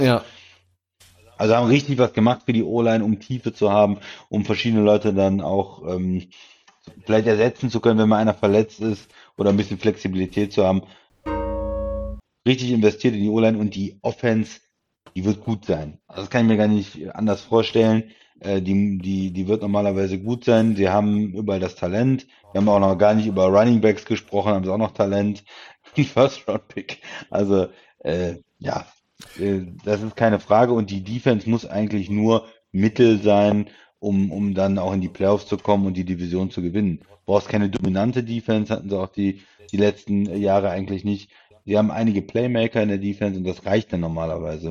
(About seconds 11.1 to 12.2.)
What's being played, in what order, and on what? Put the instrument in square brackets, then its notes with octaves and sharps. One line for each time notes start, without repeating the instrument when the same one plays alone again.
[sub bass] A1 [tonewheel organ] E2 G#3 [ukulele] D#4 A#4 C5 [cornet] C#5